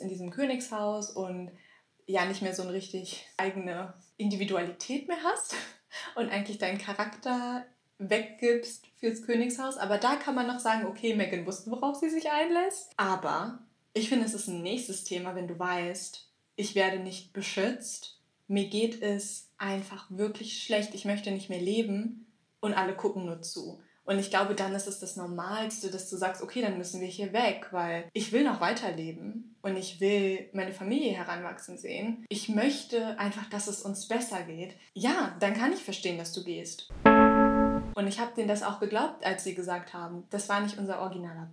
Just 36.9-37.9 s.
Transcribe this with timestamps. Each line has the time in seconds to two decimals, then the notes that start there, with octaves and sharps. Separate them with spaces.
37.06 A3 C#4 C#5 A5 E6 G#6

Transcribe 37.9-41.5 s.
Und ich habe denen das auch geglaubt, als sie gesagt haben, das war nicht unser originaler